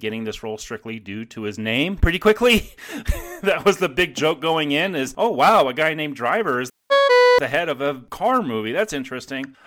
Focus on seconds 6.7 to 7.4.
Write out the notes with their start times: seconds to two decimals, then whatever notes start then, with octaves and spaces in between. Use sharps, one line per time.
6.91 C#5
7.09 B4